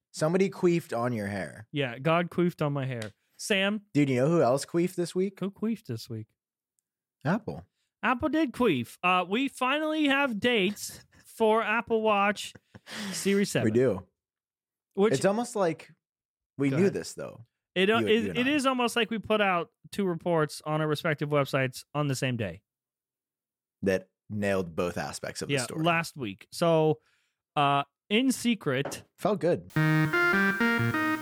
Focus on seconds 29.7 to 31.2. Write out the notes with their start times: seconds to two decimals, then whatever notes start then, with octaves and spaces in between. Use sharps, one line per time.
29.76 D#3
30.13 F4
30.33 G3
30.60 A#3
30.79 A#2
30.94 D#4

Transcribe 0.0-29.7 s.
Somebody queefed on your hair. Yeah, God queefed on my hair. Sam, Dude, you know who else queefed this week? who queefed this week? Apple. Apple did queef. Uh, we finally have dates for Apple Watch Series Seven. We do. Which it's almost like we knew ahead. this though. It, you- it, you and it I. is almost like we put out two reports on our respective websites on the same day. That nailed both aspects of the story. last week. So, uh, in secret, Felt good.